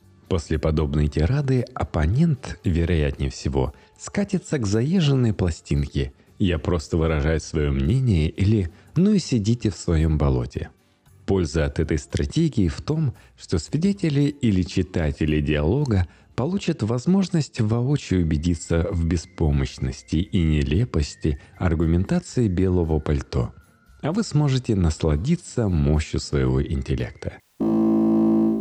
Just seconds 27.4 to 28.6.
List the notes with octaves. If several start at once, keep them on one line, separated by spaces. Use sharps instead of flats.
A1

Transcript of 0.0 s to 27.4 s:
После подобной тирады оппонент, вероятнее всего, скатится к заезженной пластинке «Я просто выражаю свое мнение» или «Ну и сидите в своем болоте». Польза от этой стратегии в том, что свидетели или читатели диалога получат возможность воочию убедиться в беспомощности и нелепости аргументации белого пальто, а вы сможете насладиться мощью своего интеллекта.